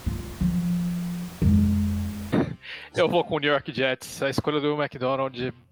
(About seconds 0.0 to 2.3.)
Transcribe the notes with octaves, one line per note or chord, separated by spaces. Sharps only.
F4
F3
F2 G#3